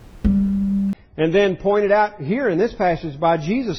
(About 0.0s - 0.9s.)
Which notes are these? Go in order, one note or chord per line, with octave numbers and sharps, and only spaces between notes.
G3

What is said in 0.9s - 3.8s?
and then pointed out here in this passage by Jesus.